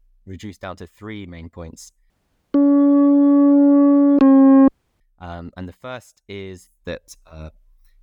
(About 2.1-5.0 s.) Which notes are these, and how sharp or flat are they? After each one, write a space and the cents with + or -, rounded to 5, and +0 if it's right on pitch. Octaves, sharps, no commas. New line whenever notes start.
C#4 +40
C#4 -45